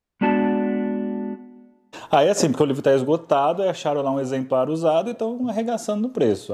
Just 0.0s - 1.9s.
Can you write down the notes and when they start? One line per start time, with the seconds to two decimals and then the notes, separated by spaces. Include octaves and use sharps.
0.21 G#3 B3 D4 F#4 A5